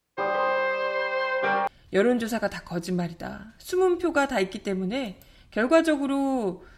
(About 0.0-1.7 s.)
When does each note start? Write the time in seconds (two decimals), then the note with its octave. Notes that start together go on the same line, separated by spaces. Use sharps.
0.18 G3 C5 D#6
0.34 B5 C6
1.43 G3 A#4 G5 C#6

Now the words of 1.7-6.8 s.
여론조사가 다 거짓말이다. 숨은 표가 다 있기 때문에 결과적으로